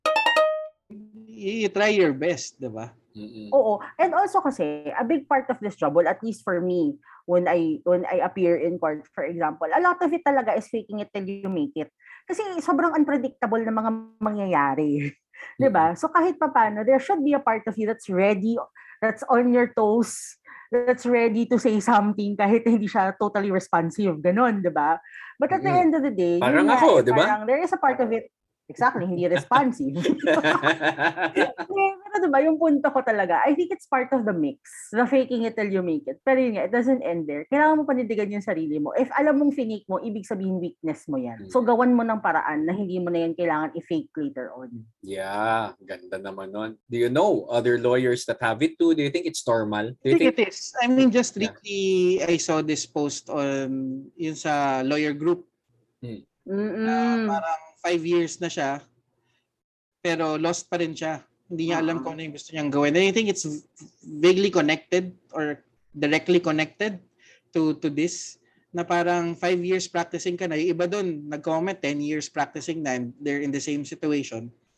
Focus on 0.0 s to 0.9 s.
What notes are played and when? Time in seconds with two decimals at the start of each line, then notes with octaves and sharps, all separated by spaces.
0.06 D#5
0.16 A5
0.26 A#5
0.36 D#5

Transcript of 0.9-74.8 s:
Kailangan i-try your best, di ba? Oo. And also kasi, a big part of this well, at least for me, when I when I appear in court, for example, a lot of it talaga is faking it till you make it. Kasi sobrang unpredictable na mga mangyayari. 'Di ba? So kahit papano, there should be a part of you that's ready, that's on your toes, that's ready to say something kahit hindi siya totally responsive. Ganon, 'di ba? But at the Mm. end of the day, Parang ako, eh, 'di ba? Parang there is a part of it Exactly, hindi responsive. Eh, Pero diba, yung punto ko talaga, I think it's part of the mix. The faking it till you make it. Pero yun nga, it doesn't end there. Kailangan mo panindigan yung sarili mo. If alam mong finake mo, ibig sabihin weakness mo yan. So gawan mo ng paraan na hindi mo na yan kailangan i-fake later on. yeah, ganda naman nun. Do you know other lawyers that have it too? Do you think it's normal? Do you I think think it is. I mean, just Yeah. recently, I saw this post on yun sa lawyer group na Mm-mm. parang five years na siya, pero lost pa rin siya. Hindi niya alam Ah. kung ano yung gusto niyang gawin. And I think it's vaguely connected or directly connected to to this na parang five years practicing ka na. Yung iba doon, nag-comment 10 years practicing na and they're in the same situation.